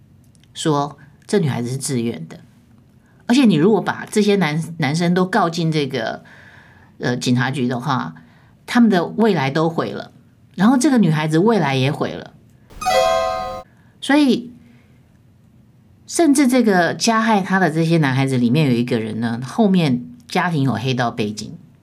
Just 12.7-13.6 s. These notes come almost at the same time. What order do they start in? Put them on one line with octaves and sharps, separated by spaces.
D#6 F#5 E5 C5